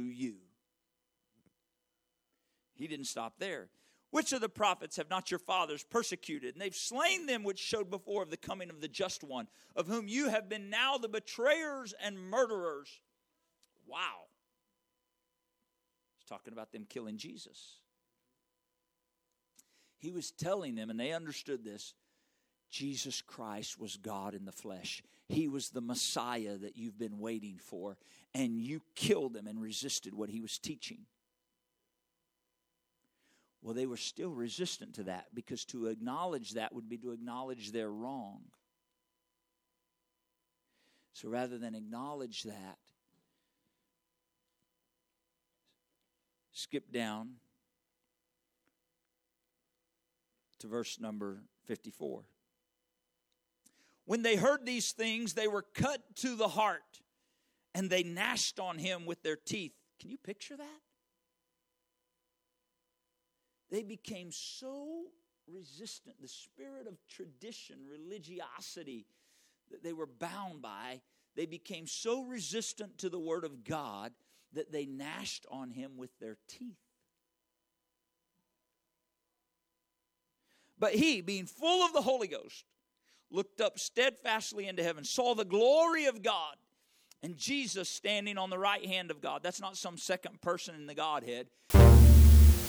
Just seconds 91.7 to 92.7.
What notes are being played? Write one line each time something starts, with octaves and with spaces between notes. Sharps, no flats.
D2 G2 A#2